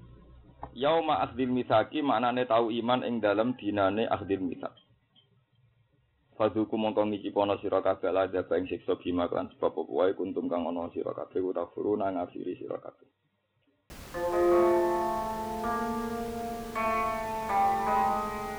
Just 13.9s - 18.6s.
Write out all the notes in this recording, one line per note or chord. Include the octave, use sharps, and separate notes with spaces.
F3
G#3
A3
A#3
A3
G3
G#3